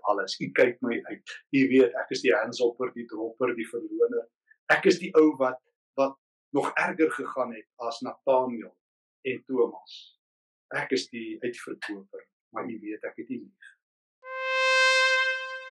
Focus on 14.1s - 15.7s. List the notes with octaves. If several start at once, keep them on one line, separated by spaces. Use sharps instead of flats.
C5